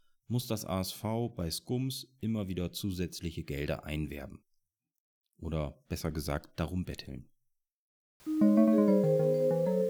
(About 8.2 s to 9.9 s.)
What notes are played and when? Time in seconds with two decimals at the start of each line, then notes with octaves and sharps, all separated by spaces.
8.26 D#4
8.41 G#3 C#5
8.57 A3 C#5
8.67 A3
8.73 G#4
8.78 G#3
8.88 G3 C5
9.04 D#3 C5
9.19 D#3 B3
9.34 C5
9.51 E3 C5
9.66 F#3 A4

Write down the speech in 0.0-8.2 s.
muss das ASV bei Skums immer wieder zusätzliche Gelder einwerben. Oder besser gesagt, darum betteln.